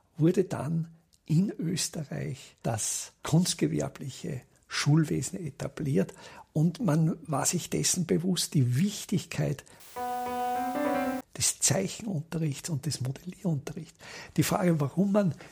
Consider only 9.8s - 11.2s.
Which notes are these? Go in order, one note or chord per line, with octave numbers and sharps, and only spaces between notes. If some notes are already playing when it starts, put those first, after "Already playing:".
B3
B3
C4
C4 D4
B3 C#4
C4
C4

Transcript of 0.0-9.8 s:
wurde dann in Österreich das kunstgewerbliche Schulwesen etabliert und man war sich dessen bewusst, die Wichtigkeit